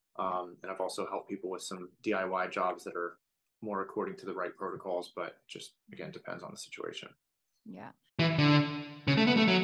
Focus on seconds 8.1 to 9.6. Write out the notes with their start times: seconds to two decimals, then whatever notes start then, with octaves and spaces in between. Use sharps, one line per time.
8.19 E3
8.38 D3
9.08 C#3
9.17 A3
9.27 B3
9.37 A3
9.48 F#3